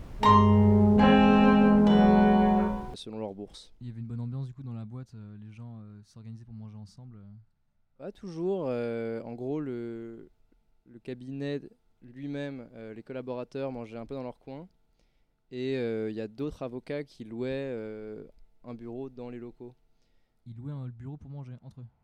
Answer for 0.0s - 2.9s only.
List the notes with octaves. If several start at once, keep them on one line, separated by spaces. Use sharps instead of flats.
G2 G#3 A#5 C6
E2 C4 G#4
F#3 B4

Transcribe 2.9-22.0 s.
selon leur bourse. il y avait une bonne ambiance du coup dans la boîte. euh, les gens euh, s'organisaient pour manger ensemble. euh. Pas toujours. euh, en gros, le, le cabinet lui-même, euh, les collaborateurs mangeaient un peu dans leur coin. Et euh, il y a d'autres avocats qui louaient euh, un bureau dans les locaux. Ils louaient un- le bureau pour manger entre eux.